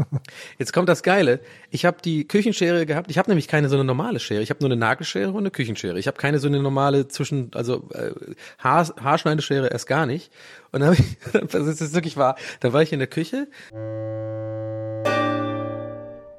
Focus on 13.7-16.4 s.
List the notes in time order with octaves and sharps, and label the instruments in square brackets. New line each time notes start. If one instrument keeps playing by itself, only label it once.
[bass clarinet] A2
[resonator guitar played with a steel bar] A#3 D4 G4 [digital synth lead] D5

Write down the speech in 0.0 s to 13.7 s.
Jetzt kommt das Geile. Ich habe die Küchenschere gehabt. Ich habe nämlich keine so eine normale Schere. Ich habe nur eine Nagelschere und eine Küchenschere. Ich habe keine so eine normale zwischen, also äh, Haar, Haarschneideschere erst gar nicht. Und dann habe ich, das ist wirklich wahr, da war ich in der Küche